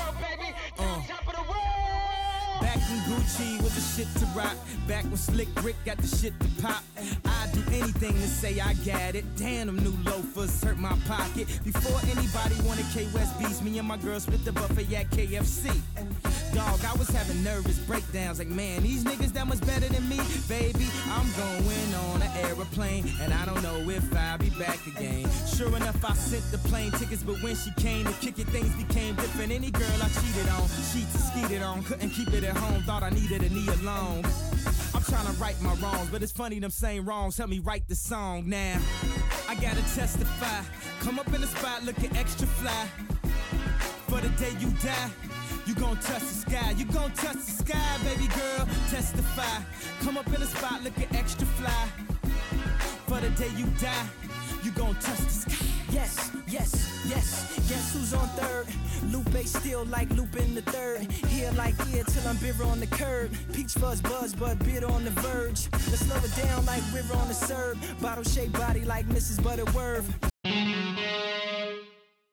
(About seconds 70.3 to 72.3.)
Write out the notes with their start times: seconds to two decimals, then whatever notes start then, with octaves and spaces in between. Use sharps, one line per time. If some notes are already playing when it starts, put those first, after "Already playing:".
70.45 F#3
70.50 G#3
70.66 G#3
70.73 F#3
70.97 G#3